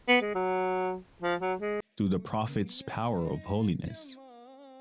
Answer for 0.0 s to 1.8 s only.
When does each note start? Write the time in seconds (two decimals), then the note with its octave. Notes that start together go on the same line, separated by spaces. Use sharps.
0.08 B3
0.21 G#3
0.34 F#3
1.22 F3
1.41 F#3
1.60 G#3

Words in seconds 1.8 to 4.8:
through the Prophet's power of holiness.